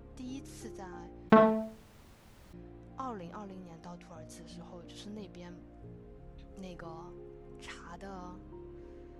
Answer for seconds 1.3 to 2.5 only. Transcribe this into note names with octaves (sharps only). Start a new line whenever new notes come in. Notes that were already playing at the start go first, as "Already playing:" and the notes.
A3